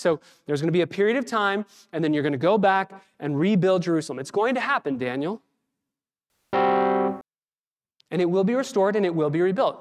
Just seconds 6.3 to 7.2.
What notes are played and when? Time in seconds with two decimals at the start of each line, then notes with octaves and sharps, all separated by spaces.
6.53 G3 C4 F#4